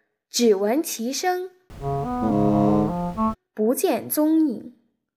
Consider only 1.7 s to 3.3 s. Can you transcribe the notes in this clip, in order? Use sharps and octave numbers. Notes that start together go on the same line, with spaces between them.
C#3
B3
A2
G#2 C#3
C#3
D3
F3
A3